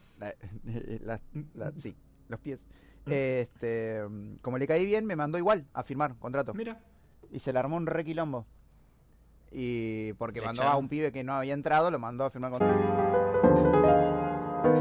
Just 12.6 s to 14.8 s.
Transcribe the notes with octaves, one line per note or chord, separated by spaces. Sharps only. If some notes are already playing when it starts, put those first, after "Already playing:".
Already playing: G2 F3 B3 G#4 D#5 F5
G4
G4
B4
B4
D#2 D3 F3 B3 C5
B4
G#4
D#5
F5
D#3 B3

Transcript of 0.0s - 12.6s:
La- la- la- sí, los pies. Este, como le caí bien, me mandó igual a firmar contrato. Mira. Y se le armó un requilombo. Y porque Le mandó echaron. a un pibe que no había entrado, lo mandó a firmar Claro.